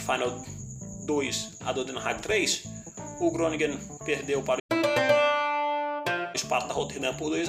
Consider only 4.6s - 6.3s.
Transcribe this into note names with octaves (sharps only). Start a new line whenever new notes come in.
E4
D4
C4
D4
F3